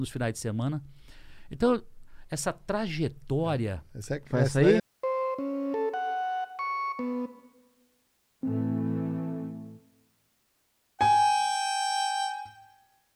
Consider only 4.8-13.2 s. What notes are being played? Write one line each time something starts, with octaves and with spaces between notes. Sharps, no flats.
C5
C#4
A4
F#5
C#6
B3
A2 E3 A3 C4
G5 G#5